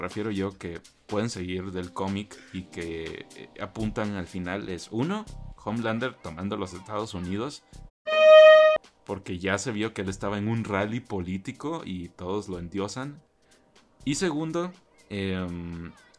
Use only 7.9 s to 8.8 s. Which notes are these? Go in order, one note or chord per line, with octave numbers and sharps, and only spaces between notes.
D#5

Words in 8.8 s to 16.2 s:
porque ya se vio que él estaba en un rally político y todos lo endiosan. Y segundo, em,